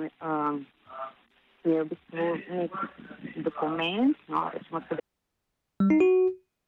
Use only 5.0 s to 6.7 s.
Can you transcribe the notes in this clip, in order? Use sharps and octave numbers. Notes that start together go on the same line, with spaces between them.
G3
D#4
F#4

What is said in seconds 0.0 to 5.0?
um, je v bistvu nek dokument, no, rečemo, da